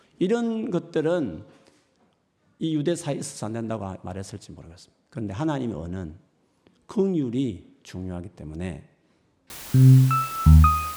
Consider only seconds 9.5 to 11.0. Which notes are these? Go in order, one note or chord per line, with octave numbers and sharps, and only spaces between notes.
C3
E6
D#2
D#6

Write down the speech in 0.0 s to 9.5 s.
이런 것들은 이 유대 사이에 있어서 안 된다고 말했을지 모르겠습니다. 그런데 하나님의 언은 긍휼이 중요하기 때문에